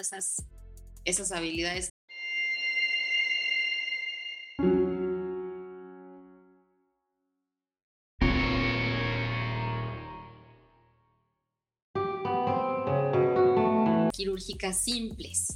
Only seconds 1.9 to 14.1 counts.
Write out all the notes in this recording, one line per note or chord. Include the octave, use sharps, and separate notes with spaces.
C7 F7
F#3 C#4
D#1 A#2 C4 F4 A#4 C#5
G4
B3
C4
C#3
B2
F#4
A3
E3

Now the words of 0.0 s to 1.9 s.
esas, esas habilidades